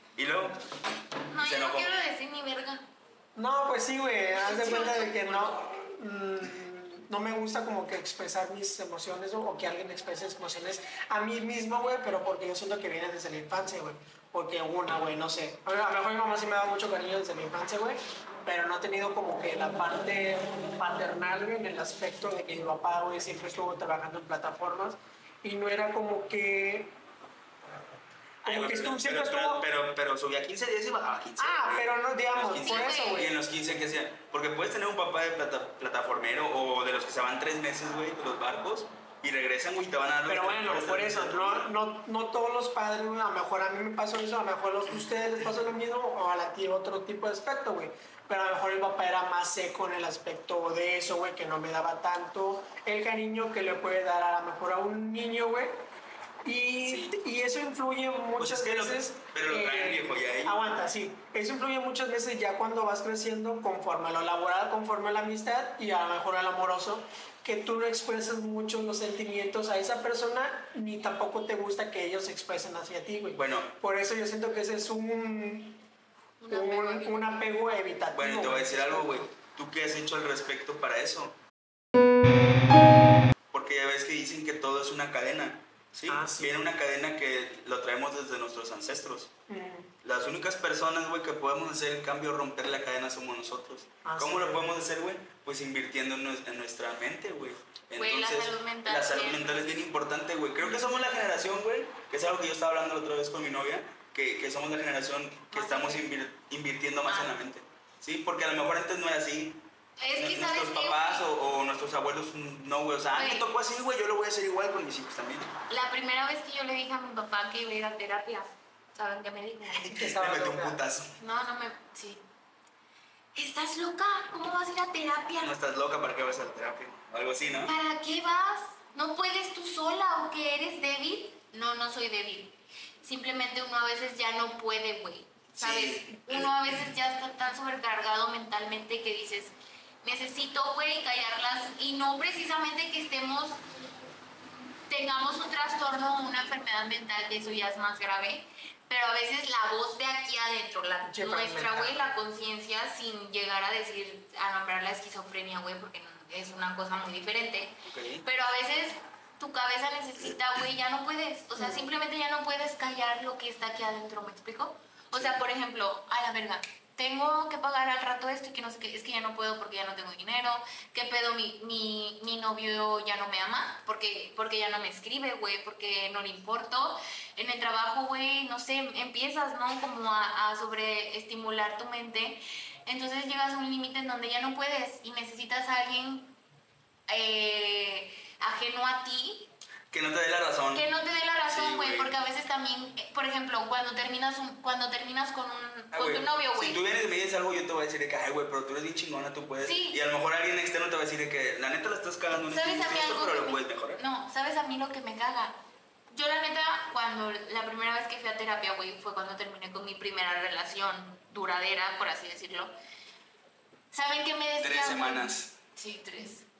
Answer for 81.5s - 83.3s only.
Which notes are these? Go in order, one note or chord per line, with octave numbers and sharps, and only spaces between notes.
B3
B2 C4
D#4 G#5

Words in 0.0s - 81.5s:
Y luego, No, yo no quiero decir ni verga. No, pues sí, güey. Haz de cuenta de que no. No me gusta como que expresar mis emociones o, que alguien exprese emociones a mí mismo, güey, pero porque yo siento que viene desde la infancia, güey. Porque una, güey, no sé. A lo mejor mi mamá sí me da mucho cariño desde la infancia, güey, pero no he tenido como que la parte paternal, güey, en el aspecto de que mi papá, güey, siempre estuvo trabajando en plataformas y no era como que. Como que estuvo, siempre estuvo. pero, pero, subía 15 días y bajaba 15. Ah, pero no, digamos, Los 15, por eso, güey. Y en los 15, ¿qué hacía? Porque puedes tener un papá de plata- plataformero o de los que se van tres meses, güey, de los barcos y regresan, güey, y te van a dar Pero bueno, por eso, no, no, no todos los padres, a lo mejor a mí me pasó eso, a lo mejor a ustedes les pasó lo mismo, o a la tía otro tipo de aspecto, güey. Pero a lo mejor mi papá era más seco en el aspecto de eso, güey, que no me daba tanto el cariño que le puede dar a lo mejor a un niño, güey. Y, Sí. y eso influye muchas es que lo- veces. pero lo traen viejo ya ahí. Aguanta, sí. Eso influye muchas veces ya cuando vas creciendo conforme a lo laboral, conforme a la amistad y a lo mejor al amoroso, que tú no expresas mucho los sentimientos a esa persona ni tampoco te gusta que ellos se expresen hacia ti, güey. Bueno. Por eso yo siento que ese es un, Un apego un, apego evitativo. Bueno, te voy a güey. decir algo, güey. ¿Tú qué has hecho al respecto para eso?